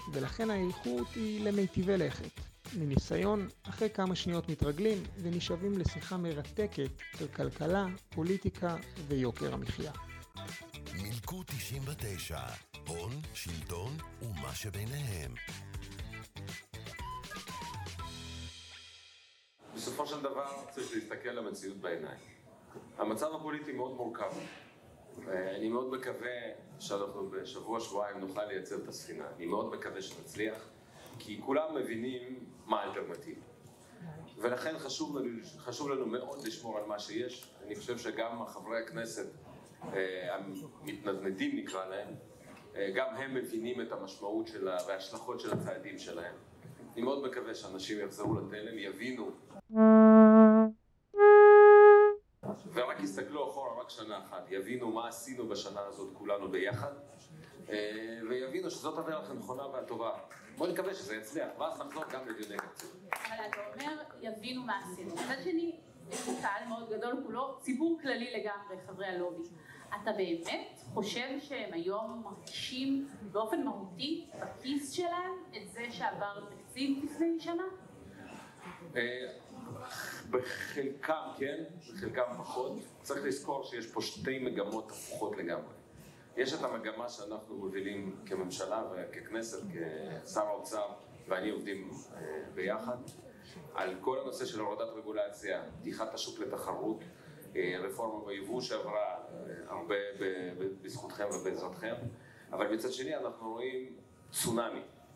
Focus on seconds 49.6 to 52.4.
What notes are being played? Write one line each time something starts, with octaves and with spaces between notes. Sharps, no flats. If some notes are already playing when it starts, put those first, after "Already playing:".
A3
G#4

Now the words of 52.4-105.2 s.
ורק יסתכלו אחורה רק שנה אחת, יבינו מה עשינו בשנה הזאת כולנו ביחד, ויבינו שזאת הדרך הנכונה והטובה. בואו נקווה שזה יצליח, ואז נחזור גם לדיוני תקציב. אבל אתה אומר, יבינו מה עשינו. מצד שני, יש פה קהל מאוד גדול כולו, ציבור כללי לגמרי, חברי הלובי. אתה באמת חושב שהם היום מרגישים באופן מהותי בכיס שלהם את זה שעבר תקציב לפני שנה? אה, בחלקם כן, בחלקם פחות. צריך לזכור שיש פה שתי מגמות הפוכות לגמרי. יש את המגמה שאנחנו מובילים כממשלה וככנסת, כשר האוצר ואני עובדים אה, ביחד, על כל הנושא של הורדת רגולציה, פתיחת השוק לתחרות, אה, רפורמה ביבוא שעברה הרבה בזכותכם ובעזרתכם, אבל מצד שני אנחנו רואים צונאמי.